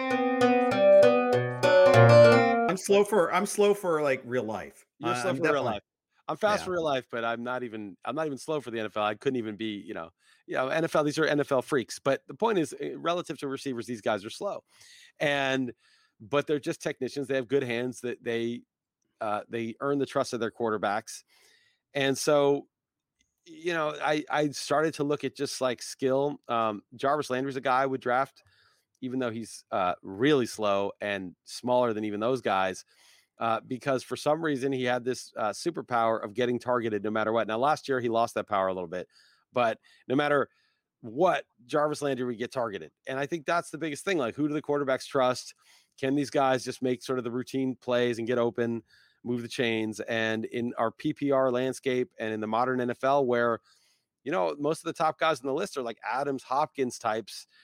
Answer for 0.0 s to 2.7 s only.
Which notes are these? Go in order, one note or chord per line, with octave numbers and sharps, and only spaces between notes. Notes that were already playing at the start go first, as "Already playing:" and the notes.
Already playing: C4
B3
B3
G3
B3
B2
F#3 D4
C4
A#2
D4
A#3
C4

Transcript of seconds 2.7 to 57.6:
I'm slow for I'm slow for like real life. You're uh, slow I'm for real life. I'm fast yeah. for real life, but I'm not even I'm not even slow for the NFL. I couldn't even be, you know, you know, NFL. These are NFL freaks. But the point is, eh, relative to receivers, these guys are slow, and but they're just technicians. They have good hands. That they uh, they earn the trust of their quarterbacks, and so you know, I I started to look at just like skill. Um, Jarvis Landry's a guy I would draft, even though he's uh, really slow and smaller than even those guys. Uh, because for some reason he had this uh, superpower of getting targeted no matter what. Now, last year he lost that power a little bit, but no matter what, Jarvis Landry would get targeted. And I think that's the biggest thing. Like, who do the quarterbacks trust? Can these guys just make sort of the routine plays and get open? move the chains. And in our PPR landscape and in the modern NFL, where you know most of the top guys on the list are like Adams, Hopkins types.